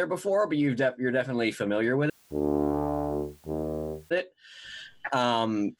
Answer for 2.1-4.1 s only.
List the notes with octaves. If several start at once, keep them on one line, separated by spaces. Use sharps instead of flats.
D2
D#2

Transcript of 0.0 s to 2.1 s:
there before, but you've def- you're definitely familiar with